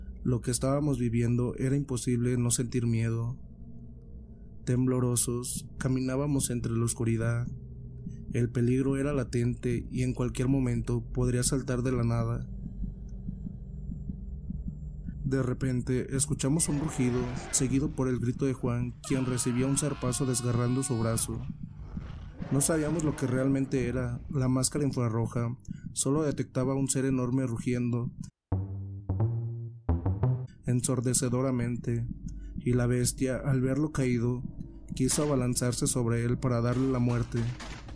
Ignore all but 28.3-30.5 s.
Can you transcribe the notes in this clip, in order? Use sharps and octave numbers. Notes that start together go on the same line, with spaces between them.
G2
G2
A#2
F2
G2
C3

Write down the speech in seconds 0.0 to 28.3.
lo que estábamos viviendo era imposible no sentir miedo. Temblorosos, caminábamos entre la oscuridad. El peligro era latente y en cualquier momento podría saltar de la nada. De repente escuchamos un rugido, seguido por el grito de Juan, quien recibía un zarpazo desgarrando su brazo. No sabíamos lo que realmente era. La máscara infrarroja solo detectaba un ser enorme rugiendo